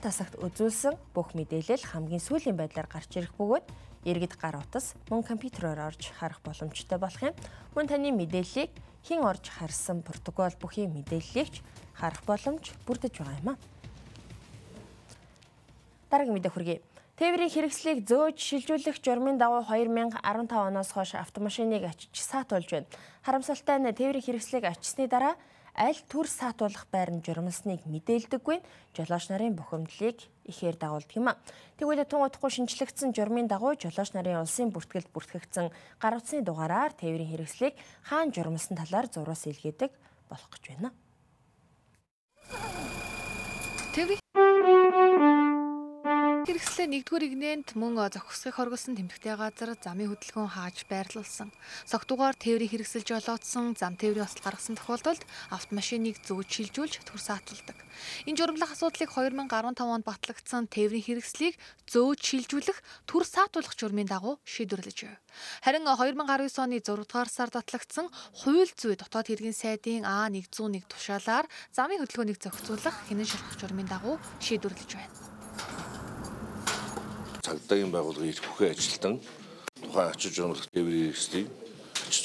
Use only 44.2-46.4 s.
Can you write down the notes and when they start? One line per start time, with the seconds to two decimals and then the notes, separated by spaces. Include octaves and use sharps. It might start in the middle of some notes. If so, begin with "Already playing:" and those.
44.36 G4
44.64 F#4
44.92 F#4
45.20 D4
46.05 D4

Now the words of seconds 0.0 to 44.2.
тасагт үзүүлсэн бүх мэдээлэл хамгийн сүүлийн байдлаар гарч ирэх бөгөөд иргэд гар утас мөн компьютероор орж харах боломжтой болох юм. Мөн таны мэдээллийг хэн орж харсан протокол бүхий мэдээллийг харах боломж бүрдэж байгаа юм а. Дараагийн мэдээ хүргэе. Тээврийн хэрэгслийг зөөж шилжүүлэх журмын дагуу 2015 оноос хойш автомашиныг ачиж саатуулж байна. Харамсалтай нь тээврийн хэрэгслийг ачсны дараа аль төр саатуулах байр нь журмалсныг мэдээлдэггүй жолооч нарын бухимдлыг ихээр дагуулдаг юм а. Тэгвэл тун утгагүй шинжлэгдсэн журмын дагуу жолооч нарын улсын бүртгэлд бүртгэгдсэн гар утасны дугаараар тээврийн хэрэгслийг хаан журмалсан талаар зурвас илгээдэг болох гэж байна. Төвийн